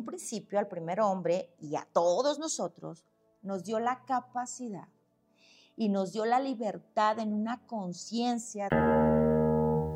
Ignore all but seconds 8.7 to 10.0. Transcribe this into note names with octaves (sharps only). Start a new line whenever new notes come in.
D#2